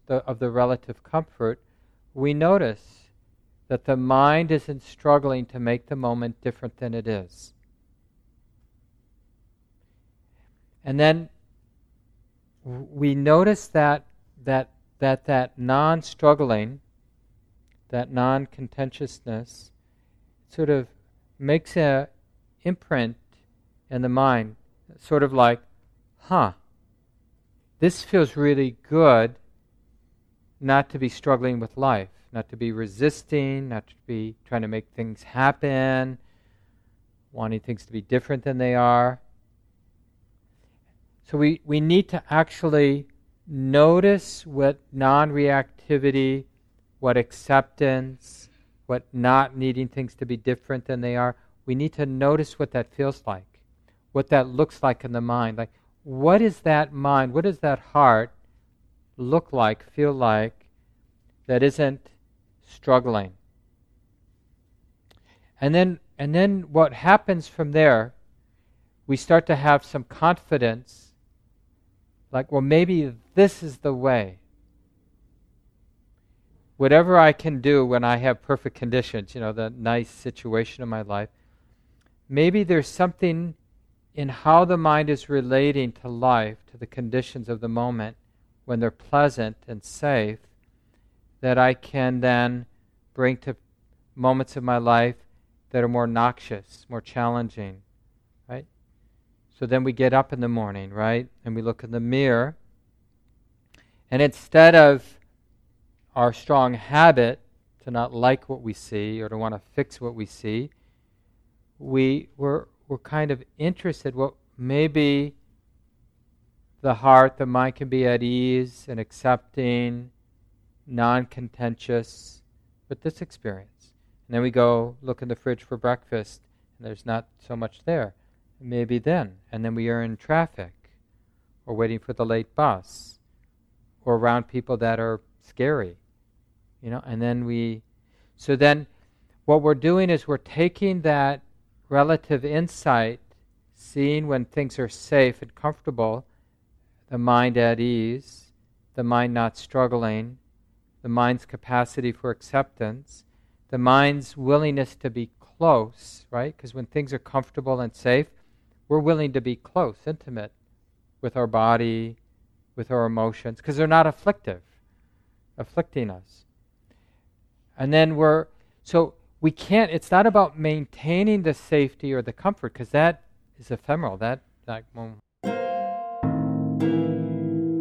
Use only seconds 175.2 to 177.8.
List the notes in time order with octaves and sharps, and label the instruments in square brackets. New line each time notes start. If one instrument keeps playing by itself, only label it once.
[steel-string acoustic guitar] A#3 C5 F5
[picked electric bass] A2 D#3 C4
[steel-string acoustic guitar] E3 A#3 E4